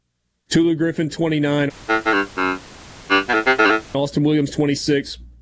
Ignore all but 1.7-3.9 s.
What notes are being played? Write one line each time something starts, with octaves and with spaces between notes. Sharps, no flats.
A2
A2
G2
F#2
G2
B2
A2
C3
A2
G2
A2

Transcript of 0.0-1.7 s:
Tulu Griffin, 29.